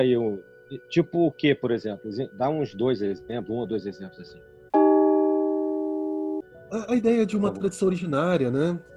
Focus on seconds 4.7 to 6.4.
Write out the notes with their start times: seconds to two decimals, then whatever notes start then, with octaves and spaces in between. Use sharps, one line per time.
4.74 D#4 G4 D#5 G#5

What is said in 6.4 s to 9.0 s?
A, a ideia de uma tradição originária, né?